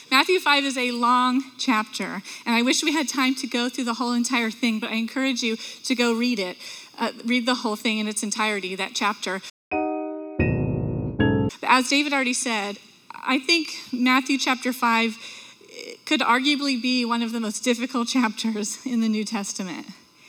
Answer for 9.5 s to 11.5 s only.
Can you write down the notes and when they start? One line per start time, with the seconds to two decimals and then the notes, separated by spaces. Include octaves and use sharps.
9.71 D#4 G4 F#5 D#7
10.38 D1 G#1 B2 A#6 D#7 E7
11.19 B1 G#2 C#3 A4 G#6 F7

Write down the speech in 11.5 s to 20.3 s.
But as David already said, I think Matthew chapter 5 eh, could arguably be one of the most difficult chapters in the New Testament.